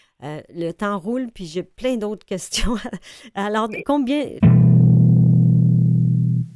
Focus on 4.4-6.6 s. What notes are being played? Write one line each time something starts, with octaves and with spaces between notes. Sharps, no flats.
B2 E3 G3 A3